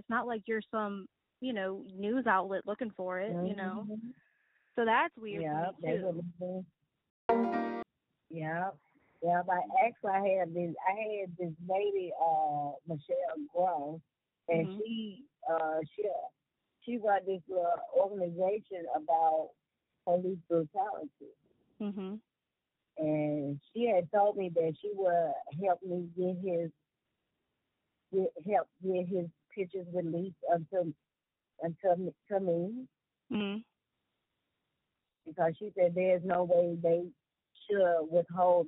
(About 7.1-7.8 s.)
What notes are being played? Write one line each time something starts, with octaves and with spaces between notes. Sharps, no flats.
G3 A#3
F4
A#3 D#4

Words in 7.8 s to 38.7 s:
Yeah, yeah. But actually, I had this. I had this lady, uh, Michelle Gross, and Mhm. she, uh, she, she run this little organization about police brutality, Mhm. and she had told me that she would help me get his, get, help get his pictures released until, until to me. Mhm. because she said there's no way they should withhold